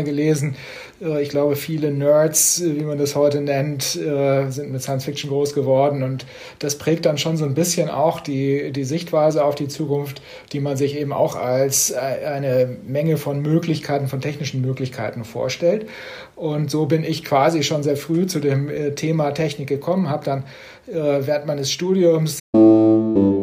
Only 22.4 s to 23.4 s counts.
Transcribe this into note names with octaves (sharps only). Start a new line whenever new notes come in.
A2
G2